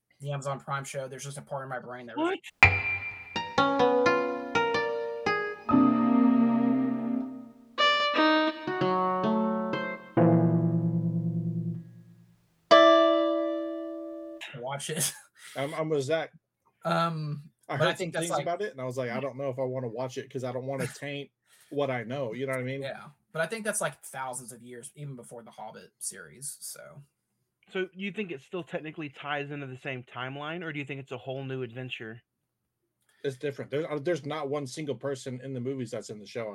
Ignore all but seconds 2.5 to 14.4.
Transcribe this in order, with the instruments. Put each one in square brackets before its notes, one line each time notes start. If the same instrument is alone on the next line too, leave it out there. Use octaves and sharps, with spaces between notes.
[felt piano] D7
[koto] A#5
C#4
B3
F4
A#4
D5
G#4
[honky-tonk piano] C3 D4 D#6 [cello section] A#3
[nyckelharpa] D5
D#4
[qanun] F#4
F#3
A3
C5
[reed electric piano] A#2 E3 F3
[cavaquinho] E4 D5